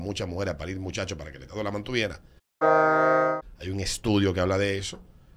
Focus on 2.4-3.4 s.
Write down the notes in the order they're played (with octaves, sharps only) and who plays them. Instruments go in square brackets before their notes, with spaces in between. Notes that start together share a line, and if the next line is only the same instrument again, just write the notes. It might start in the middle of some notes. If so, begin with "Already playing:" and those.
[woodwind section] C3 D#3